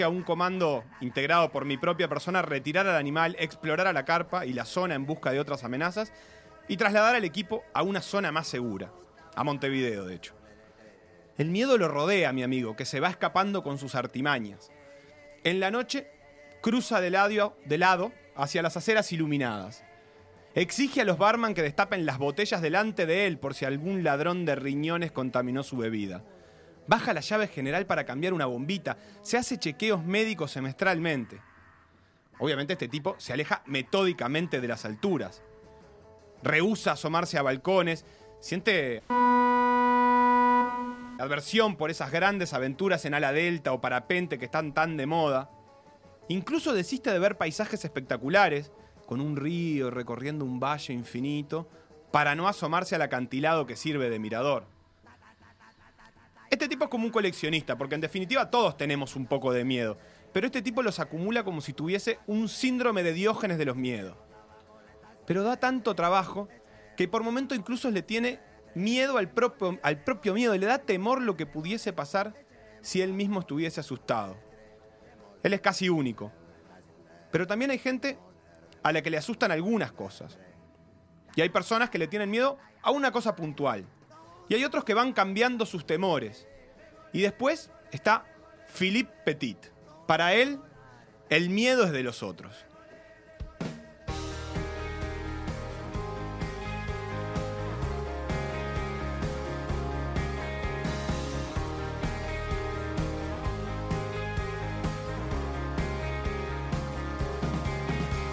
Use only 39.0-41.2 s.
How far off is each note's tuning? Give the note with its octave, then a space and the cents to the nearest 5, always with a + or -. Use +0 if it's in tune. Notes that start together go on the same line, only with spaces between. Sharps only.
B3 -10